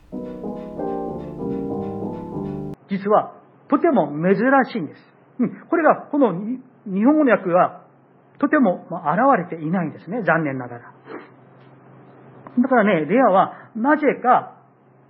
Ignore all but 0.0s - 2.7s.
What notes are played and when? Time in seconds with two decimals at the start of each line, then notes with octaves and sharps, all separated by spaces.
0.12 D#3 F#3 B3 D#4
0.43 F3 G#3 B3 D#4
0.75 F3 A#3 D4 G4 C5
1.06 D2 D3 F3
1.38 E2 C#3 E3 G3 A#3
1.69 G#2 D#3 G3
2.01 F3 G#3 B3 D#4
2.32 D2 D3 G3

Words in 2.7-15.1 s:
実はとても珍しいんです。うん、これが、この日本語の訳は、とても現れていないんですね。残念ながら。だからね、レアは、なぜか、